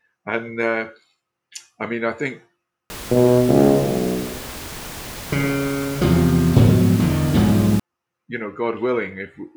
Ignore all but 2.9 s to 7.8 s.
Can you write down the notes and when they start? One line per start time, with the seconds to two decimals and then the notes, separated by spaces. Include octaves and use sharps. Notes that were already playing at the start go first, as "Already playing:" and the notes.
3.11 B2
3.49 C#2
3.82 B1
5.32 C#3
6.01 E2 C3 F3
6.56 G#2 B2 F3 F#3
6.99 E2 D3 D#3
7.34 B1 G#2 F3 G#3